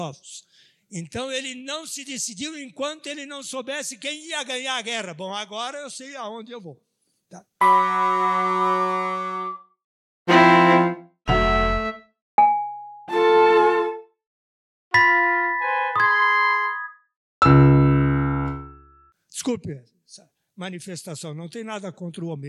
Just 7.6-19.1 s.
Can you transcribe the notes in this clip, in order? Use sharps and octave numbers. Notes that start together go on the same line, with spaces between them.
F#3 B5 D6
F3 C4 E4
F1 D2 F#3 A3 E5 F7
G#5
F4 A4 A5
F4 B5 A6 B6
B4 C5 G#5
G#4 B5 C6 D#6 G#6
C#2 E6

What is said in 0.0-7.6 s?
ovos. Então ele não se decidiu enquanto ele não soubesse quem ia ganhar a guerra. Bom, agora eu sei aonde eu vou. Tá?